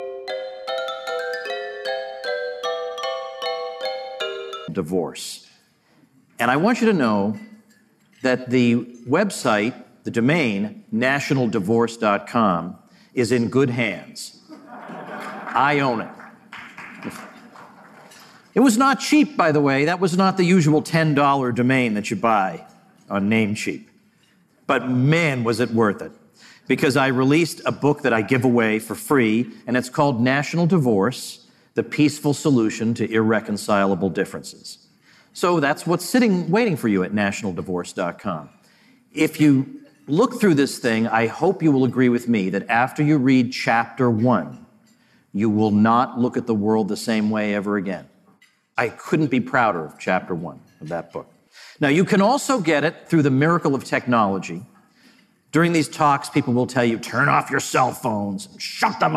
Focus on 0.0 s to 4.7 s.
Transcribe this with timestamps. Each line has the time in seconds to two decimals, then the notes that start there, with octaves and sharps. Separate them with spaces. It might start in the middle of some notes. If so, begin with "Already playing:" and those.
Already playing: G4 C5 F5
0.28 C5 D#5 F#5
0.68 C5 E5 G5 E6
0.78 F6
0.88 E6
1.07 B4 E5 G5 F6
1.19 G6
1.34 A6
1.45 G#4 C5 F5 A6
1.85 C5 E5 G5 G#6
2.24 B4 D5 F#5 G6
2.63 B4 E5 G5 D6
2.98 D6
3.03 C5 E5 G5 C#6
3.42 B4 E5 G5 C#6
3.81 C5 D#5 G5
4.20 G4 A#4 D#5 F6
4.53 E6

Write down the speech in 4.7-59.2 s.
divorce. And I want you to know that the website, the domain, nationaldivorce.com, is in good hands. I own it. It was not cheap, by the way. That was not the usual $10 domain that you buy on Namecheap. But man, was it worth it. Because I released a book that I give away for free, and it's called National Divorce The Peaceful Solution to Irreconcilable Differences. So that's what's sitting waiting for you at nationaldivorce.com. If you look through this thing, I hope you will agree with me that after you read chapter one, you will not look at the world the same way ever again. I couldn't be prouder of chapter one of that book. Now, you can also get it through the miracle of technology. During these talks, people will tell you, turn off your cell phones, and shut them